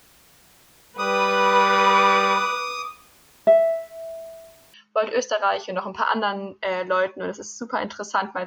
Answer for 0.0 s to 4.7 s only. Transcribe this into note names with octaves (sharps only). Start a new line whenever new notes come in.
G3 B4 D6 D#6
E5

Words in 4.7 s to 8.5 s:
Volt Österreich und noch ein paar anderen äh, Leuten und es ist super interessant mal